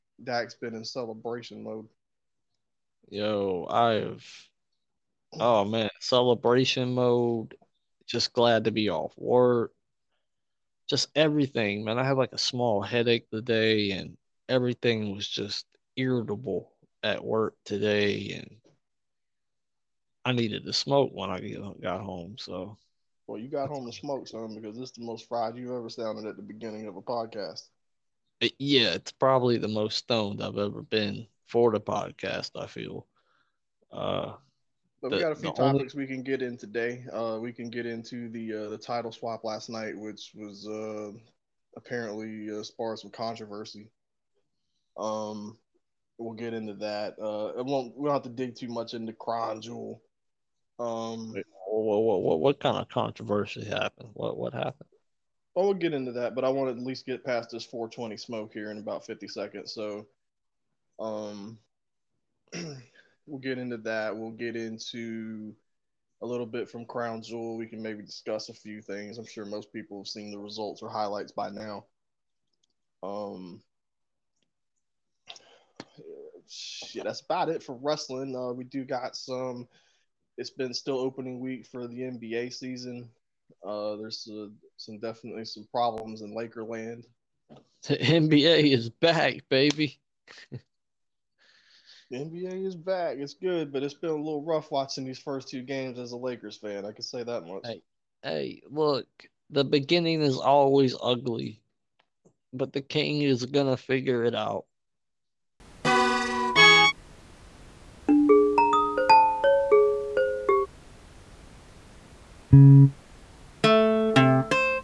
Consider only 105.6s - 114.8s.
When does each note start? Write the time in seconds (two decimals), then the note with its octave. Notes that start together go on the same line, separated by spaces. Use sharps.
105.85 A#3 F#4 B4
106.56 E3 G#4 C#6
108.09 D4
108.29 G#4
108.58 A#5
108.73 D#6
108.98 C5
109.10 A5
109.44 C#5
109.72 G#4
110.17 C5
110.49 G4
112.53 C#3
113.64 A3
114.16 C3
114.51 C5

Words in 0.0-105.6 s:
Dak's been in celebration mode. Yo, I've oh man, celebration mode. Just glad to be off work. Just everything, man. I had like a small headache today and everything was just irritable at work today and I needed to smoke when I got home, so Well, you got home to smoke some because this is the most fried you've ever sounded at the beginning of a podcast. Uh, yeah, it's probably the most stoned I've ever been for the podcast, I feel. Uh But we got a few the only- topics we can get in today. Uh, we can get into the uh, the title swap last night, which was uh, apparently uh, sparked some controversy. Um, we'll get into that. Uh, it won't. We don't have to dig too much into Crown Jewel. Um, what, what, what, what kind of controversy happened? What what happened? Well, we'll get into that, but I want to at least get past this 420 smoke here in about 50 seconds. So, um, we'll get into that. We'll get into a little bit from Crown Jewel. We can maybe discuss a few things. I'm sure most people have seen the results or highlights by now. Um, shit, that's about it for wrestling. Uh, we do got some. It's been still opening week for the NBA season. Uh, there's uh, some definitely some problems in Lakerland. The NBA is back, baby. The NBA is back. It's good, but it's been a little rough watching these first two games as a Lakers fan. I can say that much. Hey. Hey, look, the beginning is always ugly, but the king is gonna figure it out.